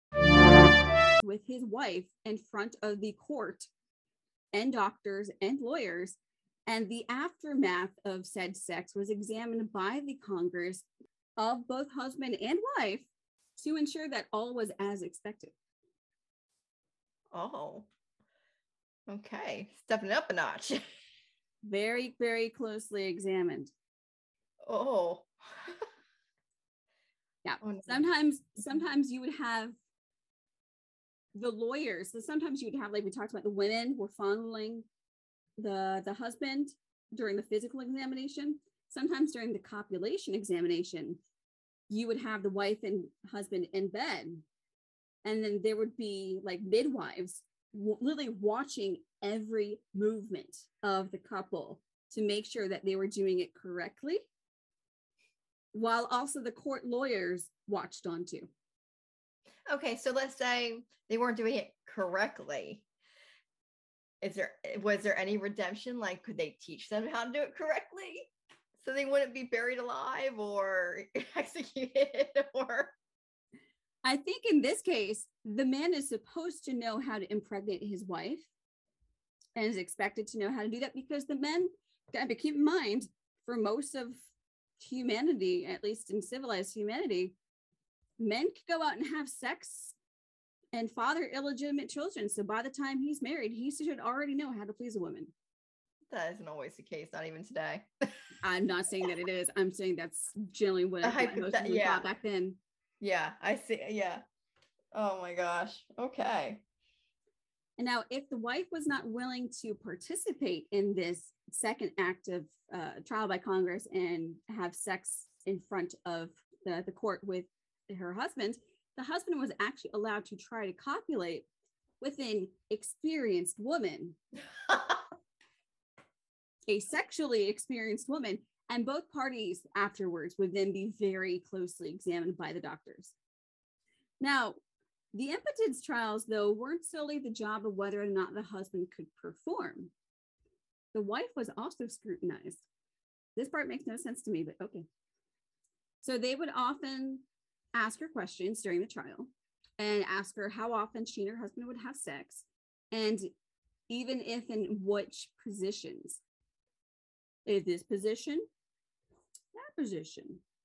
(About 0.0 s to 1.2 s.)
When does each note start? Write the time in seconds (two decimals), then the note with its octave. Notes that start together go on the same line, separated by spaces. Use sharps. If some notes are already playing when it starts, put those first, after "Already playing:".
0.14 D2 D3 F3 D5
0.89 E5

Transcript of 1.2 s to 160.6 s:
with his wife in front of the court and doctors and lawyers. And the aftermath of said sex was examined by the Congress of both husband and wife to ensure that all was as expected. Oh. Okay. Stepping up a notch. Very, very closely examined. Oh. Yeah. Oh, no. Sometimes, sometimes you would have the lawyers. So sometimes you would have, like we talked about, the women were fondling the the husband during the physical examination. Sometimes during the copulation examination, you would have the wife and husband in bed, and then there would be like midwives w- literally watching every movement of the couple to make sure that they were doing it correctly, while also the court lawyers watched on too. Okay, so let's say they weren't doing it correctly. Is there was there any redemption? Like, could they teach them how to do it correctly so they wouldn't be buried alive or executed or I think in this case, the man is supposed to know how to impregnate his wife and is expected to know how to do that because the men, got to keep in mind, for most of humanity, at least in civilized humanity, men could go out and have sex and father illegitimate children. So by the time he's married, he should already know how to please a woman. that isn't always the case, not even today. I'm not saying that it is. I'm saying that's generally what, A what most that- people yeah. thought back then. Yeah, I see. Yeah. Oh my gosh. Okay. And now, if the wife was not willing to participate in this second act of uh, trial by Congress and have sex in front of the, the court with her husband, the husband was actually allowed to try to copulate with an experienced woman, a sexually experienced woman, and both parties afterwards would then be very closely examined by the doctors. Now, the impotence trials, though, weren't solely the job of whether or not the husband could perform. The wife was also scrutinized. This part makes no sense to me, but okay. So they would often ask her questions during the trial and ask her how often she and her husband would have sex, and even if in which positions. Is this position, that position?